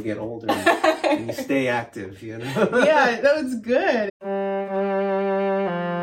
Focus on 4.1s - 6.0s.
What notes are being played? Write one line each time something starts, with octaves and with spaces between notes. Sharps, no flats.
G3
G3
F3